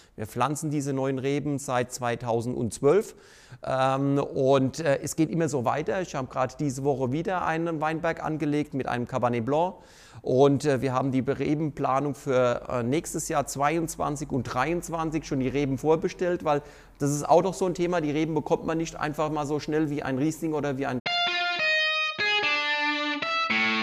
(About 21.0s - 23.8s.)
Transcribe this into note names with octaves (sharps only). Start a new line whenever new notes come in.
F5
F4
D#5
G#4
D4
E5
A2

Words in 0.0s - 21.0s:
Wir pflanzen diese neuen Reben seit 2012 ähm, und äh, es geht immer so weiter. Ich habe gerade diese Woche wieder einen Weinberg angelegt mit einem Cabernet Blanc und äh, wir haben die Rebenplanung für äh, nächstes Jahr 22 und 23 schon die Reben vorbestellt, weil das ist auch doch so ein Thema. Die Reben bekommt man nicht einfach mal so schnell wie ein Riesling oder wie ein